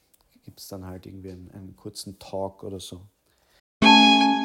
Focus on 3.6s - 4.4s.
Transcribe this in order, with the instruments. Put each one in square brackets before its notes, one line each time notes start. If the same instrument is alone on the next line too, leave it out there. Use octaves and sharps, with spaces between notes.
[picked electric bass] A3 [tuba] C#4 [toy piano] G4 A5 [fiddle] G#5